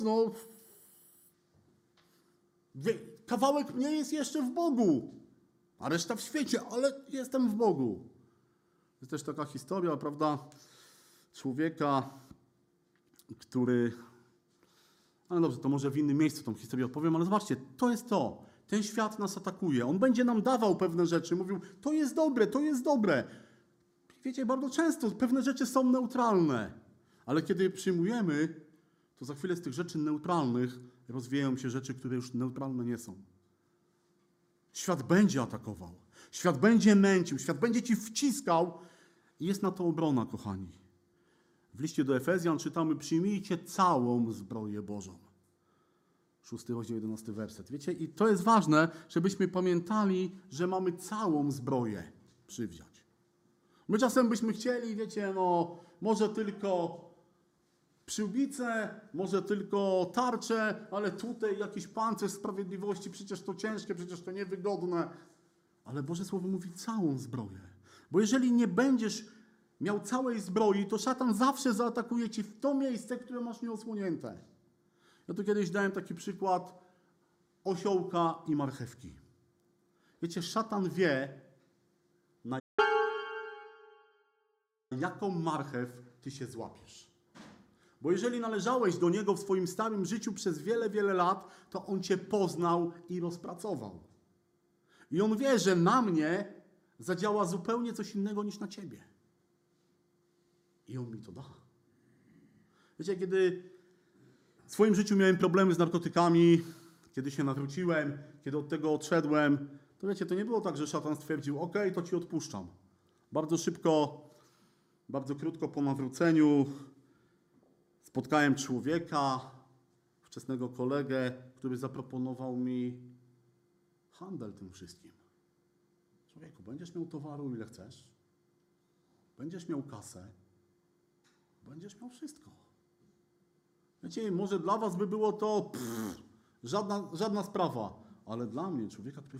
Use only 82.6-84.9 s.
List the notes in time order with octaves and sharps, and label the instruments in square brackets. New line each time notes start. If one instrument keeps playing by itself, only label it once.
[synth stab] G#4 A4 G#5 C#6 F6 G6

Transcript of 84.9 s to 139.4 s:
jaką marchew ty się złapiesz. Bo jeżeli należałeś do niego w swoim starym życiu przez wiele, wiele lat, to on cię poznał i rozpracował. I on wie, że na mnie zadziała zupełnie coś innego niż na ciebie. I on mi to da. Wiecie, kiedy w swoim życiu miałem problemy z narkotykami, kiedy się nawróciłem, kiedy od tego odszedłem, to wiecie, to nie było tak, że szatan stwierdził, ok, to ci odpuszczam. Bardzo szybko, bardzo krótko po nawróceniu spotkałem człowieka, wczesnego kolegę, który zaproponował mi handel tym wszystkim. Człowieku, będziesz miał towaru ile chcesz, będziesz miał kasę, będziesz miał wszystko. Wiecie, może dla was by było to pff, żadna, żadna sprawa, ale dla mnie, człowieka, który,